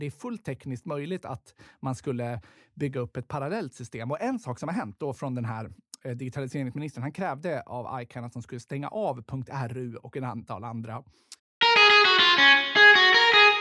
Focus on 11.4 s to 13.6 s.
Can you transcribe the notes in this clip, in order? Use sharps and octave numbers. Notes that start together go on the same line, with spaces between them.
A#4
G#4
G#4
F#4
F4
C#4
G#4
F#4
A#4
G#4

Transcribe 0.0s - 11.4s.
är fullt tekniskt möjligt att man skulle bygga upp ett parallellt system. Och en sak som har hänt då från den här eh, digitaliseringsministern, han krävde av ICANN att de skulle stänga av .ru och ett antal andra